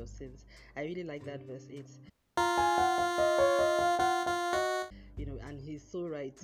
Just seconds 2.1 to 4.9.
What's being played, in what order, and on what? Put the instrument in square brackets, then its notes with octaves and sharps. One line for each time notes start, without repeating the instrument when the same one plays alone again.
[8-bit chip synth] F4 [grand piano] A#5
[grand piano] G#5
F#5
F5
D#5
C#5
D#5
F5
[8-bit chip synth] F4 [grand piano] F#5
[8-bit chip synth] F4 [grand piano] F5
[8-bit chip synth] F#4 [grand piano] D#5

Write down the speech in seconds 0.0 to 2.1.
of sins. I really like that verse 8,